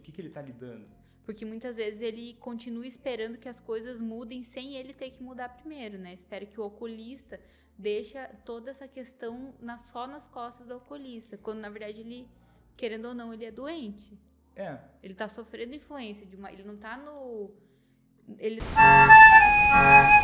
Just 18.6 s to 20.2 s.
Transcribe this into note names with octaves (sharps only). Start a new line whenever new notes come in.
C#3 F#3 A#3 C#4 A5
A5
G5
G#5
C#3 F#3 A#3 C#4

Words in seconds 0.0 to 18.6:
que, que ele está lidando. Porque muitas vezes ele continua esperando que as coisas mudem sem ele ter que mudar primeiro, né? Espera que o alcoolista deixa toda essa questão na, só nas costas do alcoolista, quando na verdade ele, querendo ou não, ele é doente. É, Ele tá sofrendo influência de uma, ele não tá no ele